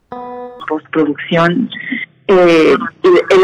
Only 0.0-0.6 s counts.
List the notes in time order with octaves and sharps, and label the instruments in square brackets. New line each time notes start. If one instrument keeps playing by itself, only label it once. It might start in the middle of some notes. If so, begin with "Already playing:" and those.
[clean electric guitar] B3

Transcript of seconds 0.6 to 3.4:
postproducción. Eh, el,